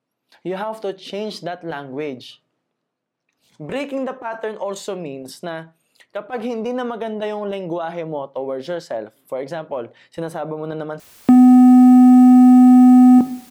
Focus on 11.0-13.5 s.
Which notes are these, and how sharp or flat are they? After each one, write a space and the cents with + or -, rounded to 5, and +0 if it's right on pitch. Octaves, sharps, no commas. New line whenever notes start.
B3 +30